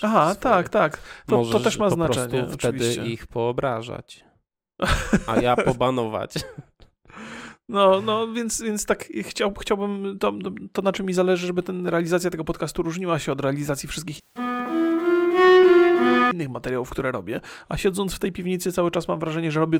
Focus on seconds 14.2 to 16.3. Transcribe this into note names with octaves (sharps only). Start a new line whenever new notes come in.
B3
E4
F4
F#4
F4
B3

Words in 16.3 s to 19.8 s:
innych materiałów, które robię, a siedząc w tej piwnicy cały czas mam wrażenie, że robię